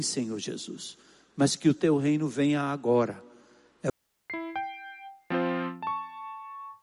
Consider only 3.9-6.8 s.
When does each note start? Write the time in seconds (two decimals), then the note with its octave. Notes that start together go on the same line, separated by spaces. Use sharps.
4.30 E4 C7
4.56 G5
5.30 F3 C4 F4 C5
5.82 A5 C#6